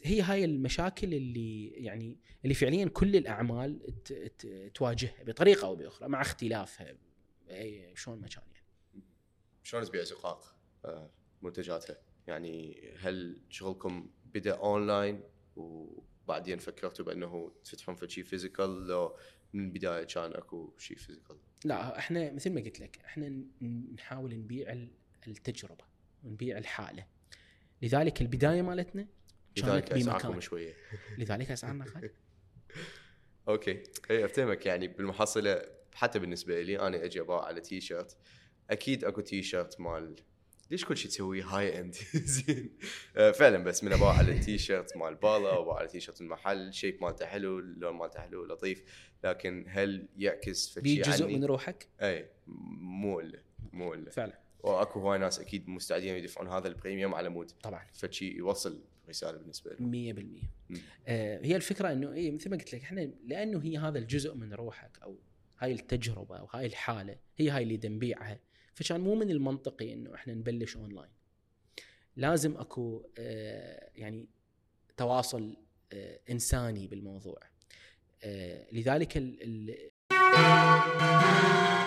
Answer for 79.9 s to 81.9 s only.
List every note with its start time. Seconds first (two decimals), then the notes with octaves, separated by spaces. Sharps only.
80.10 F#4
80.32 D#3 A4 B4
80.99 D#3
81.19 A#2 F3 G3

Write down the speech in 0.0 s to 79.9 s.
هي هاي المشاكل اللي يعني اللي فعليا كل الأعمال تواجهها بطريقة أو بأخرى مع اختلافها شلون ما كان يعني. شلون تبيع زقاق آه، منتجاتها يعني هل شغلكم بدأ اونلاين وبعدين فكرتوا بأنه تفتحون في شيء physical لو من البداية كان أكو شيء physical لا إحنا مثل ما قلت لك إحنا نحاول نبيع ال- التجربة ونبيع الحالة. لذلك البداية مالتنا كانت بمكان. شوية. لذلك أسعارنا خالد أوكي. اي أفتهمك. يعني بالمحصلة حتى بالنسبة لي أنا أجي أباوع على تي شيرت أكيد أكو تي شيرت مال ليش كل شيء تسويه هاي and زين. آه، فعلا بس من اباوع على التي شيرت مال بالا واباوع على تي شيرت المحل الشيب مالته حلو اللون مالته حلو لطيف. لكن هل يعكس بي جزء عني؟ من روحك؟ اي مو إلا مو إلا. فعلا. وأكو هواي ناس أكيد مستعدين يدفعون هذا ال premium على مود. طبعا. فشي يوصل رسالة بالنسبة لهم. 100% مم. آه هي الفكرة إنه اي مثل ما قلت لك إحنا لأنه هي هذا الجزء من روحك أو هاي التجربة أو هاي الحالة هي هاي اللي نبيعها فكان مو من المنطقي إنه إحنا نبلش أونلاين. لازم أكو آه يعني تواصل آه إنساني بالموضوع. آه لذلك